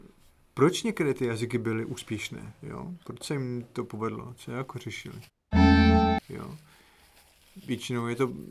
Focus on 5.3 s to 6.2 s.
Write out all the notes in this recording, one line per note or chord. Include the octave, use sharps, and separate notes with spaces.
E2 F#3 G#3 A3 C#4 A4 G5